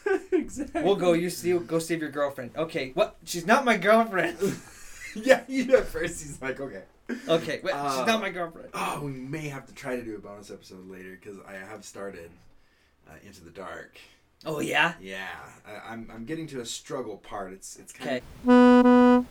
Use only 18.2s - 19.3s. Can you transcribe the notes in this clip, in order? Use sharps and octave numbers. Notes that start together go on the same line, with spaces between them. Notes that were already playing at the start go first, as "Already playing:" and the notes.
B3
B3